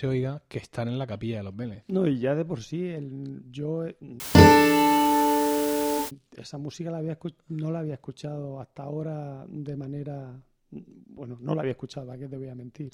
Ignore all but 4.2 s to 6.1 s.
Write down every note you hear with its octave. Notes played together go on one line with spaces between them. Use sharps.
D4 A4